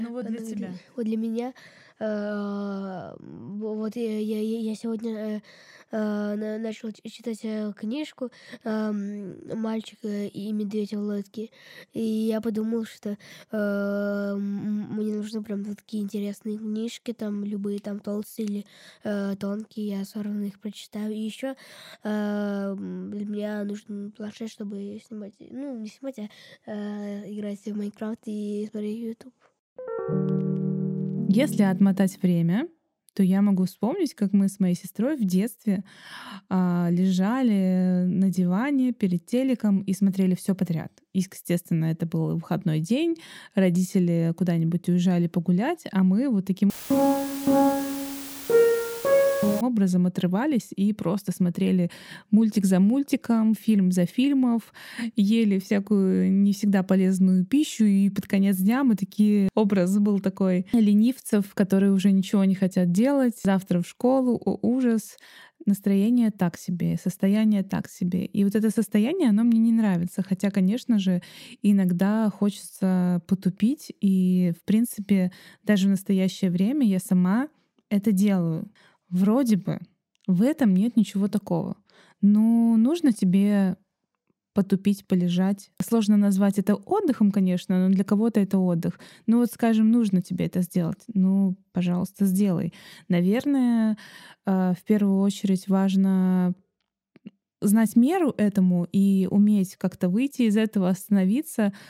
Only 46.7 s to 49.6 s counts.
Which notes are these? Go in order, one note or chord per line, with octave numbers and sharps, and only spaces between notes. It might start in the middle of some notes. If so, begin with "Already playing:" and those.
C#4
C#4
A#4
C#5
G#3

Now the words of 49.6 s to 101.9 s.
образом отрывались и просто смотрели мультик за мультиком, фильм за фильмов, ели всякую не всегда полезную пищу, и под конец дня мы такие... Образ был такой ленивцев, которые уже ничего не хотят делать, завтра в школу, о ужас, настроение так себе, состояние так себе. И вот это состояние, оно мне не нравится. Хотя, конечно же, иногда хочется потупить. И, в принципе, даже в настоящее время я сама это делаю. Вроде бы в этом нет ничего такого. Но нужно тебе потупить, полежать. Сложно назвать это отдыхом, конечно, но для кого-то это отдых. Ну вот, скажем, нужно тебе это сделать. Ну, пожалуйста, сделай. Наверное, э, в первую очередь важно знать меру этому и уметь как-то выйти из этого, остановиться,